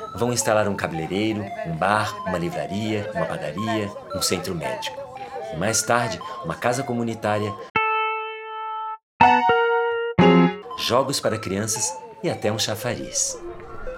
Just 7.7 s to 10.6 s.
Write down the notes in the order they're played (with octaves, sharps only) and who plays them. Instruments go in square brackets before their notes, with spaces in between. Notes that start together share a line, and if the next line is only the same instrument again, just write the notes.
[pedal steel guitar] A4
[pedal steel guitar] B3 A5 [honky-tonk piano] F#5 A#5
[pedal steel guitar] A#4
[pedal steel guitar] F3 C4 [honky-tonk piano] F#3 G#4 F7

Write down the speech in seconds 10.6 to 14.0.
jogos para crianças e até um chafariz.